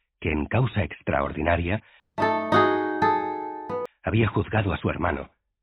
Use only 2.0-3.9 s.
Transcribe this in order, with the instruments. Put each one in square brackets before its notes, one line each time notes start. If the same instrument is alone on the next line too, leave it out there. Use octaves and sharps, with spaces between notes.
[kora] A3 D#4 A4
D#4 F#4 G#4
G#4 A4
B3